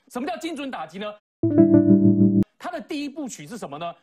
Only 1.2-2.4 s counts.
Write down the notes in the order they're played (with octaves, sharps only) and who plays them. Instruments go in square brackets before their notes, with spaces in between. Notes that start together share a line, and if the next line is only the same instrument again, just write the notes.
[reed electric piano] A2 E4
D4
G3 E4
A2 D4
G3
A2
G3